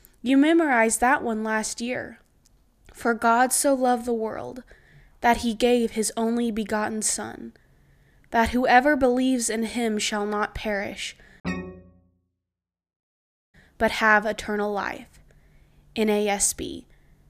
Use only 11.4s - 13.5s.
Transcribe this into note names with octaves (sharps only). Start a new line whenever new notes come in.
A#1 F2 F#3 F#4 A#6 D#7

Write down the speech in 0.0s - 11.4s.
You memorized that one last year. For God so loved the world that he gave his only begotten son, that whoever believes in him shall not perish,